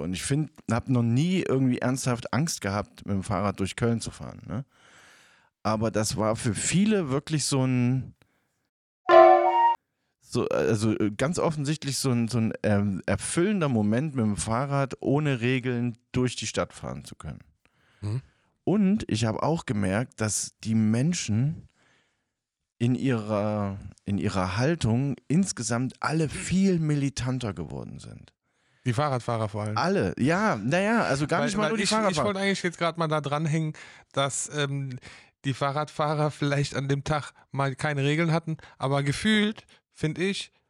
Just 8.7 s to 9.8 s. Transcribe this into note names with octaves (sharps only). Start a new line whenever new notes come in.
F4 D5 E5 F#5
A#5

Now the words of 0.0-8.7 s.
Und ich finde, habe noch nie irgendwie ernsthaft Angst gehabt, mit dem Fahrrad durch Köln zu fahren. Ne? Aber das war für viele wirklich so ein,